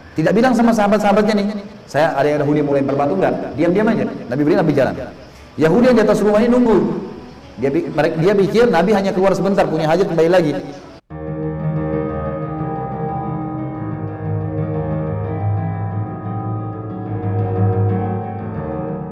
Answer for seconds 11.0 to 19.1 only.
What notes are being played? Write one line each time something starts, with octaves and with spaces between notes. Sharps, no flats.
D#2
D#3 G#3
D#2
D#3 G#3
D#2
C#3 G#3 D#4
D#2
C#3 G#3 D#4
C2
C3 E3 G#3
C2
C3 E3 G#3
E2
C3 E3 G#3 D#4
E2
C3 E3 G#3 D#4
A1
G#2 D#3
A1
G#2 D#3
D#2
D#3 G#3
D#2
D#3 G#3
G#2
E3 C4 E4
G#2
E3 C4 E4
A1
A2 F#3 C4 D#4
A1
A2 F#3 C4 D#4
A2
F#3 C#4
A2
F#3 C#4
G#1
G#2 F#3
G#1
G#2 F#3
G#2
F#3 A3 C4
G#2
F#3 A3 C4
E1
D#2 C#3 F#3
E1
C#3 F#3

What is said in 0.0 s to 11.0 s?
Tidak bilang sama sahabat-sahabatnya nih, saya ada Yahudi yang mau lempar batu enggak? Diam-diam aja. Nabi beri Nabi jalan. Yahudi yang di atas rumah ini nunggu. Dia, dia pikir Nabi hanya keluar sebentar, punya hajat kembali lagi.